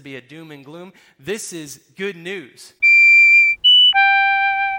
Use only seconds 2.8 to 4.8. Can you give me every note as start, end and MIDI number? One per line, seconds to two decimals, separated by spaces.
2.83 3.51 98
3.64 3.92 102
3.94 4.76 79